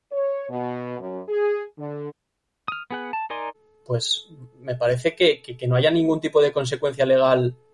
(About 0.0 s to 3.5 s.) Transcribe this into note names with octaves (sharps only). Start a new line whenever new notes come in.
C#5
B2
F#2
G#4
D3
D#6 F6
B3 G#4 F#5
A5
D#4 A#4 D5 G#5 C6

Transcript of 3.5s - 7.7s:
pues me parece que, que, no haya ningún tipo de consecuencia legal